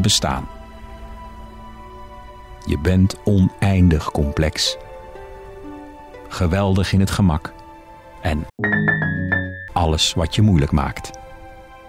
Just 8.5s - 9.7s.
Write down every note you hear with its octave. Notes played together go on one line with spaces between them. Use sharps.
G#2 A#6
G#1 A6
G#1 A6
F#2 G#6
F#2
F#2 A6